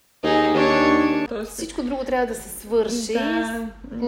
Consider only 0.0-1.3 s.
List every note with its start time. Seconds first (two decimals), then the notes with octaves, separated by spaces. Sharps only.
0.24 D#2 D#4 G#4
0.54 D#2 D4 C#5